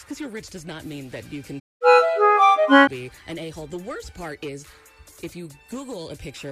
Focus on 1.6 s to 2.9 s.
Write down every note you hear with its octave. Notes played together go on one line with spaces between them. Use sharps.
B4 G#5 E6 F6
E5
G#4
G5 D6
D#5
C#4 C6 F#6